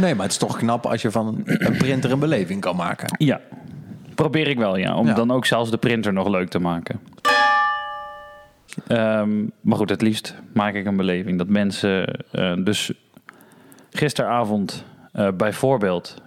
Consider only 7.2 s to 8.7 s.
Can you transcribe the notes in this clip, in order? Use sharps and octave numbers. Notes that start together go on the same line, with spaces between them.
D5 G#5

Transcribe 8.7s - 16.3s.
Ehm, maar goed, het liefst maak ik een beleving. Dat mensen... eh, dus gisteravond eh, bijvoorbeeld...